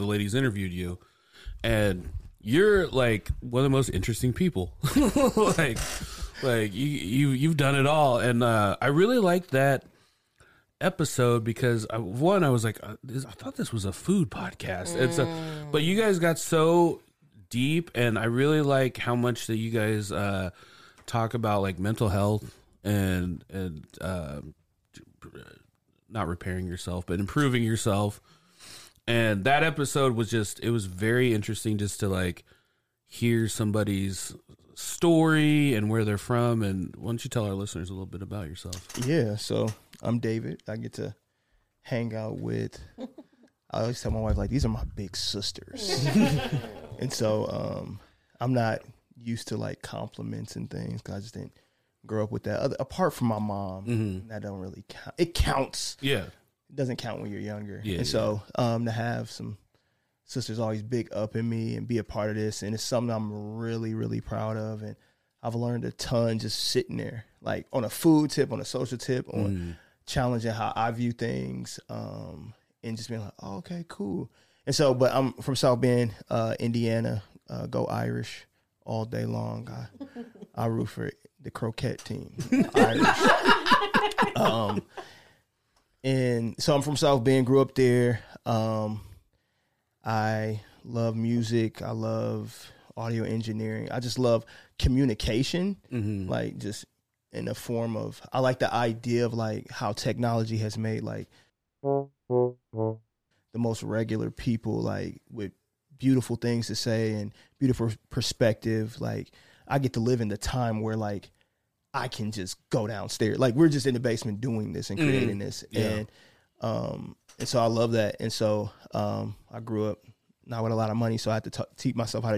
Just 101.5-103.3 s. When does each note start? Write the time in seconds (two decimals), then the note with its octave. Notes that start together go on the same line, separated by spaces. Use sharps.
101.84 C#3
102.30 B2
102.75 A2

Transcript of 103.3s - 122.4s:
the most regular people like with beautiful things to say and beautiful perspective. Like I get to live in the time where like I can just go downstairs. Like we're just in the basement doing this and creating this, and um, and so I love that. And so um, I grew up not with a lot of money, so I had to t- teach myself how to